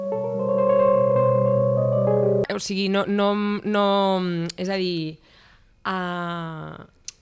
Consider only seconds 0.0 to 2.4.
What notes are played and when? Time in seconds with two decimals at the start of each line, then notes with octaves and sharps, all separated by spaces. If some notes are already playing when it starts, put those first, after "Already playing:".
Already playing: G3 C#5
0.12 B2 A4
0.24 A#4
0.34 G3
0.39 C5
0.49 C#5
0.54 G3 C5
0.69 G3 C#5
0.79 C5
0.95 B2
1.10 B4
1.16 B2 C5
1.35 G3
1.46 C#5
1.57 B2
1.77 B2 D#5
1.93 G3 D5
2.07 G#4
2.18 G3 G4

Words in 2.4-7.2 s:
O sigui, no... no, no és a dir... Uh,